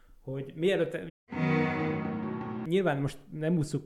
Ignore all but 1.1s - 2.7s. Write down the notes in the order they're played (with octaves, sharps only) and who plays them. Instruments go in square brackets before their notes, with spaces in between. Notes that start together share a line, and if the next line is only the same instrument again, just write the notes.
[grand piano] F#2 [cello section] D#3 F#3 B3
[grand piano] G#2
A2
A2
B2
A2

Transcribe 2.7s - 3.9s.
nyilván most nem úszuk